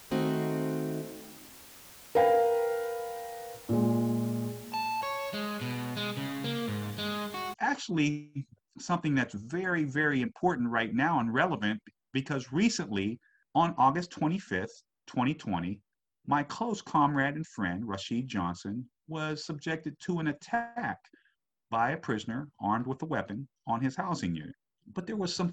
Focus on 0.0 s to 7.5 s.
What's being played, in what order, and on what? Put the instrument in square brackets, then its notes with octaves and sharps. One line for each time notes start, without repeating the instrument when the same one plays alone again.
[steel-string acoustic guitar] D#3 A3 C4 D#4 F#4
[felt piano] A#4 B4 F5 G5
A#2 G#3
[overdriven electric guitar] A5
C#5
G#3
B2
G#3
C#3
A#3
G#2
G#3
F#4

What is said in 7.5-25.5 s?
actually something that's very, very important right now and relevant because recently on August 25th, 2020, my close comrade and friend, Rashid Johnson, was subjected to an attack by a prisoner armed with a weapon on his housing unit. But there was some